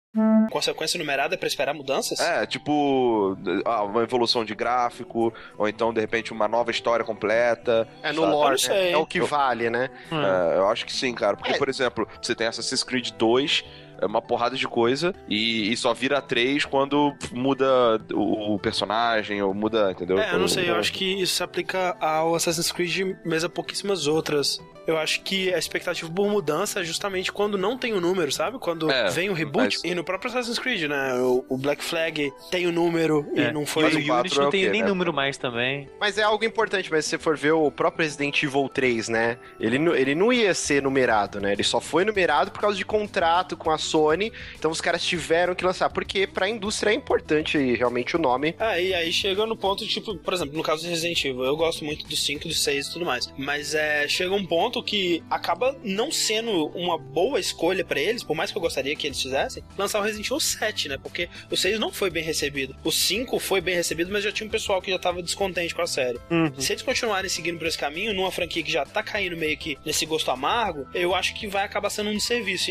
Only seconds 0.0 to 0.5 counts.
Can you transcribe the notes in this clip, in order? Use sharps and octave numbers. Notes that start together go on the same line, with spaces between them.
A3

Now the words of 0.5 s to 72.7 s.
Consequência numerada é pra esperar mudanças? É, tipo, ah, uma evolução de gráfico, ou então, de repente, uma nova história completa. É no sabe? Lore, né? É o que vale, né? É, eu acho que sim, cara. Porque, É. por exemplo, você tem Assassin's Creed 2, é uma porrada de coisa, e, e só vira 3 quando muda o, o personagem, ou muda, entendeu? É, eu não sei, eu acho que isso se aplica ao Assassin's Creed, mas a pouquíssimas outras Eu acho que a expectativa por mudança é justamente quando não tem o número, sabe? Quando É, vem o reboot. mas- E no próprio Assassin's Creed, né? O, o Black Flag tem o número É. e não foi. Mas o Mas o Unity é não o tem quê, nem né? número mais também. Mas é algo importante, mas se você for ver o próprio Resident Evil 3, né? Ele, não- ele não ia ser numerado, né? Ele só foi numerado por causa de contrato com a Sony. Então os caras tiveram que lançar. Porque pra indústria é importante realmente o nome. Ah, e aí chega no ponto, tipo, por exemplo, no caso do Resident Evil, eu gosto muito do 5, do 6 e tudo mais. Mas é, chega um ponto que acaba não sendo uma boa escolha pra eles, por mais que eu gostaria que eles fizessem, lançar o Resident Evil 7, né? Porque o 6 não foi bem recebido. O 5 foi bem recebido, mas já tinha um pessoal que já tava descontente com a série. Se eles continuarem seguindo por esse caminho, numa franquia que já tá caindo meio que nesse gosto amargo, eu acho que vai acabar sendo um desserviço.